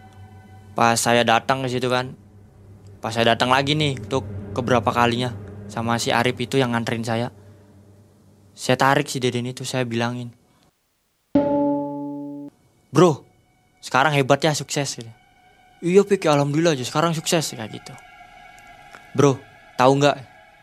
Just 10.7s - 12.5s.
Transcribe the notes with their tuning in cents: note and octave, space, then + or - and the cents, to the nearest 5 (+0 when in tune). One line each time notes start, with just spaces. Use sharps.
D4 -40